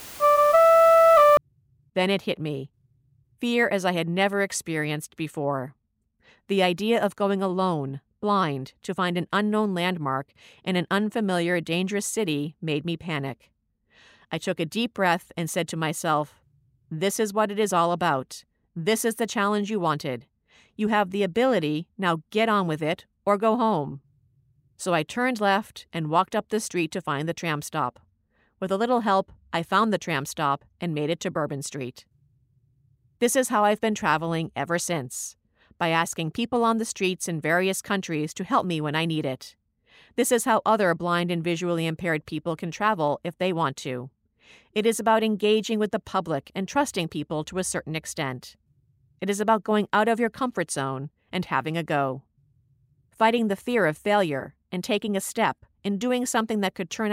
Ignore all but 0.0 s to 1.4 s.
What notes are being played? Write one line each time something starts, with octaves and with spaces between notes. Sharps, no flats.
D5
D5
E5
D5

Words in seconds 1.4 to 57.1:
Then it hit me fear as I had never experienced before. The idea of going alone, blind, to find an unknown landmark in an unfamiliar, dangerous city made me panic. I took a deep breath and said to myself, This is what it is all about. This is the challenge you wanted. You have the ability, now get on with it or go home. So I turned left and walked up the street to find the tram stop. With a little help, I found the tram stop and made it to Bourbon Street. This is how I've been traveling ever since by asking people on the streets in various countries to help me when I need it. This is how other blind and visually impaired people can travel if they want to. It is about engaging with the public and trusting people to a certain extent. It is about going out of your comfort zone and having a go. Fighting the fear of failure and taking a step in doing something that could turn